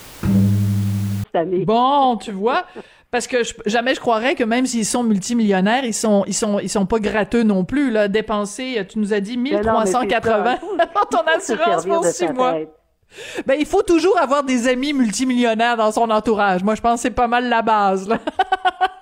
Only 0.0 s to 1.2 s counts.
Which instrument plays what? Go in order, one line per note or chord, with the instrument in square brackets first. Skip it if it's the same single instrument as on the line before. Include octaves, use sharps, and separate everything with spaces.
[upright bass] G#2 G3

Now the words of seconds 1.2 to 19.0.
cette année. Bon, tu vois, parce que jamais je croirais que même s'ils sont multimillionnaires, ils sont, ils sont, ils sont pas gratteux non plus, là, dépenser, tu nous as dit 1380 dans ton assurance pour six mois. Ben, il faut toujours avoir des amis multimillionnaires dans son entourage. Moi, je pense que c'est pas mal la base, là.